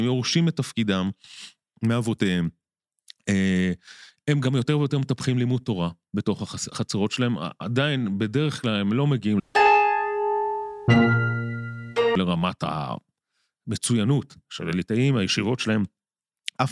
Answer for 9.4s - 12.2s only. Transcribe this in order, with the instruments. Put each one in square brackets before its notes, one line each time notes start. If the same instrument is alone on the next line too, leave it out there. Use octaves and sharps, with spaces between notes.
[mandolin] G#4 A5
[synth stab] A#2 F6 B6
[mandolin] A#3 A#5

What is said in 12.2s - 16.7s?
לרמת המצוינות של הליטאים, הישיבות שלהם אף